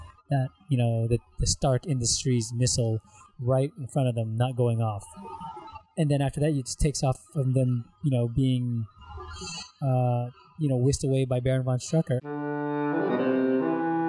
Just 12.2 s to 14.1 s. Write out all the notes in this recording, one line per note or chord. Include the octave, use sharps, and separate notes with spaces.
D3
E3
G3
B2
C3
E3